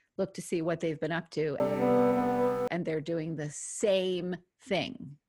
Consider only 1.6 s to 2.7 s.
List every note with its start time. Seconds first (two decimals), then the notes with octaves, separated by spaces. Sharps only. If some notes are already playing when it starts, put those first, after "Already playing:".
Already playing: C3 G3 D4 A4 D5
1.79 B3
2.13 B3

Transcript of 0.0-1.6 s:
look to see what they've been up to.